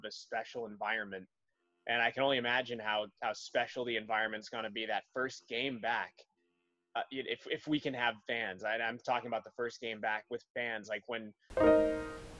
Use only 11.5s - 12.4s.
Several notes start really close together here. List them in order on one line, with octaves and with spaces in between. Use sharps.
C5 D#4 A#4 D#5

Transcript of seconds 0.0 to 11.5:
a special environment and I can only imagine how how special the environment's going to be that first game back. Uh, if if we can have fans, I, I'm talking about the first game back with fans, like when